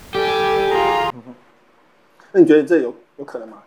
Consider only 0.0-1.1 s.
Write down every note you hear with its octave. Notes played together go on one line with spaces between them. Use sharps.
G3 G4 A4 G#5
F4 G#4 A#5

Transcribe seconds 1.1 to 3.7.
嗯、那你觉得这有有可能吗？